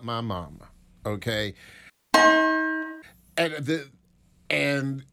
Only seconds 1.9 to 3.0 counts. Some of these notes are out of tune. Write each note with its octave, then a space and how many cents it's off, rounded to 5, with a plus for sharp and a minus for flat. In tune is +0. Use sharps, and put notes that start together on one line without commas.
D#4 +35 C6 +45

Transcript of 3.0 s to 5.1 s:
and the and